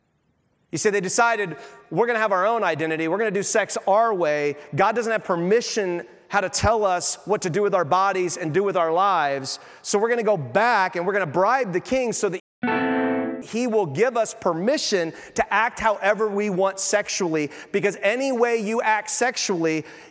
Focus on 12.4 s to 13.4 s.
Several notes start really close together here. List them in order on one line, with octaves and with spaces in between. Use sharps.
B3 A4 E4 C4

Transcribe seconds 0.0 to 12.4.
You see, they decided we're going to have our own identity. We're going to do sex our way. God doesn't have permission how to tell us what to do with our bodies and do with our lives. So we're going to go back and we're going to bribe the king so that